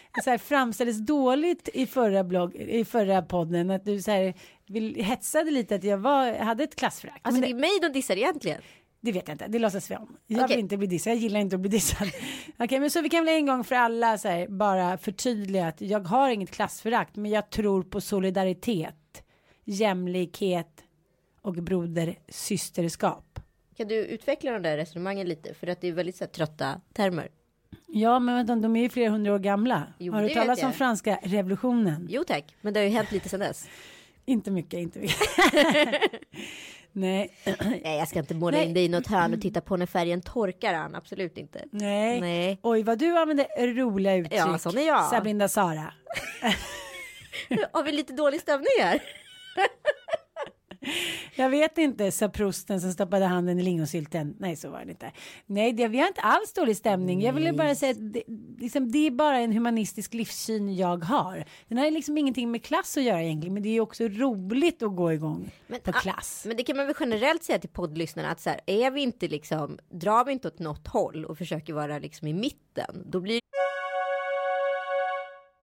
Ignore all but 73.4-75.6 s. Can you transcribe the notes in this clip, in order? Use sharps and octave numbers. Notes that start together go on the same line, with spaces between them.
C#5 F#5